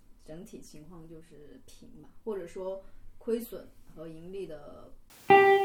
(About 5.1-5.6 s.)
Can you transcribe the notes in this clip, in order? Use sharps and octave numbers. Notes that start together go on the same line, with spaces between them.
G4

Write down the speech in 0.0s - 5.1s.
整体情况就是平吧，或者说亏损和盈利的